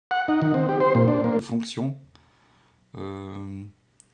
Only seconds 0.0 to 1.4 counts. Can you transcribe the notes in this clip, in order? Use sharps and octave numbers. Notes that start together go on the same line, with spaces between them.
F#5
D#4
D#3
C4
G4
C5
A#2
D4
A#3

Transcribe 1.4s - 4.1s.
fonctions. Euh,